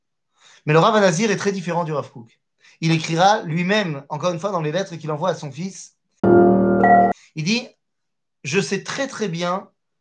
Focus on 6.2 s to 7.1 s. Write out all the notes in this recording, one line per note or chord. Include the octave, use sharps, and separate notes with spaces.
D#1 F4
A#4 F5